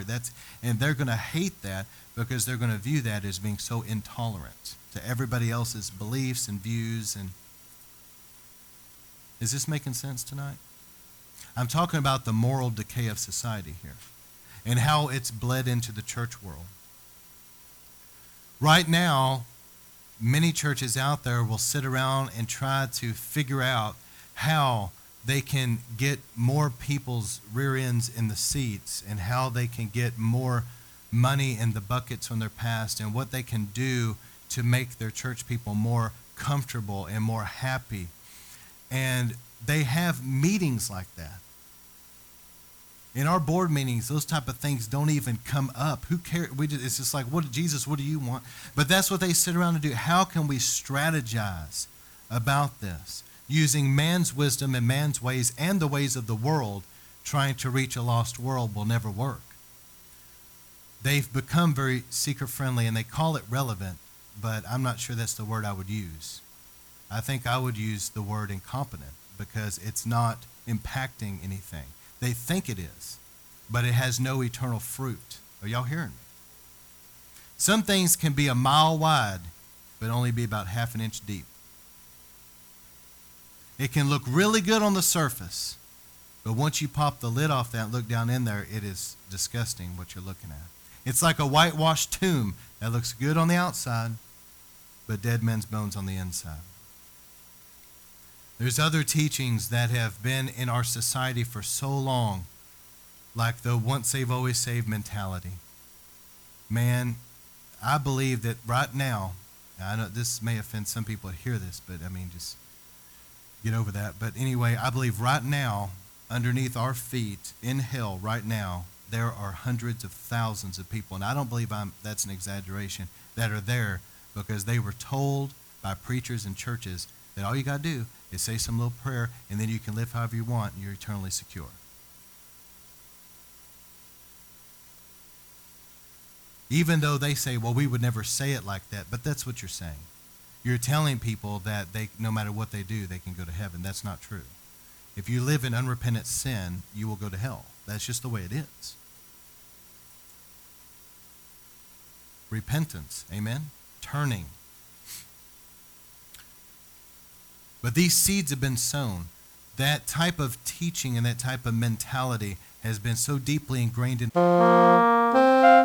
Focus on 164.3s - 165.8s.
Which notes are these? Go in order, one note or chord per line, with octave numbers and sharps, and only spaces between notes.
F3
A#3
C4
F5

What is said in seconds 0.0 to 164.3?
That's, and they're going to hate that because they're going to view that as being so intolerant to everybody else's beliefs and views. And Is this making sense tonight? I'm talking about the moral decay of society here and how it's bled into the church world. Right now, many churches out there will sit around and try to figure out how they can get more people's rear ends in the seats and how they can get more money in the buckets when they're passed and what they can do to make their church people more comfortable and more happy. And they have meetings like that. In our board meetings, those type of things don't even come up. Who cares? We just, it's just like, what, Jesus, what do you want? But that's what they sit around and do. How can we strategize about this using man's wisdom and man's ways and the ways of the world, trying to reach a lost world will never work. They've become very seeker friendly and they call it relevant, but I'm not sure that's the word I would use. I think I would use the word incompetent because it's not impacting anything. They think it is, but it has no eternal fruit. Are y'all hearing me? Some things can be a mile wide, but only be about half an inch deep. It can look really good on the surface, but once you pop the lid off that and look down in there, it is disgusting what you're looking at. It's like a whitewashed tomb that looks good on the outside, but dead men's bones on the inside. There's other teachings that have been in our society for so long, like the once saved, always saved mentality. Man, I believe that right now, I know this may offend some people to hear this, but I mean, just get over that. But anyway, I believe right now, underneath our feet in hell, right now, there are hundreds of thousands of people, and I don't believe I'm, that's an exaggeration, that are there because they were told by preachers and churches that all you got to do is say some little prayer, and then you can live however you want, and you're eternally secure. Even though they say, well, we would never say it like that, but that's what you're saying. You're telling people that they, no matter what they do, they can go to heaven. That's not true. If you live in unrepentant sin, you will go to hell. That's just the way it is. Repentance, amen? Turning But these seeds have been sown. That type of teaching and that type of mentality has been so deeply ingrained in